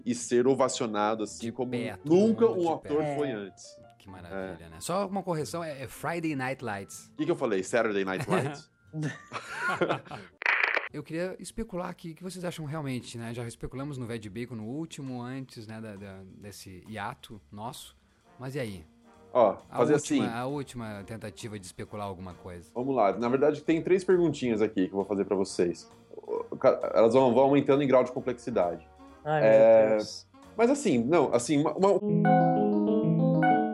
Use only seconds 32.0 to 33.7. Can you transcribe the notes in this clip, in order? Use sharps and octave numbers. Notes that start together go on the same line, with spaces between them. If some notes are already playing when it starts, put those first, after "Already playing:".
Already playing: G#3
E3
C4 F#5
E4
G#3
D#4
A3
E3
C4
D#4
F#5
A3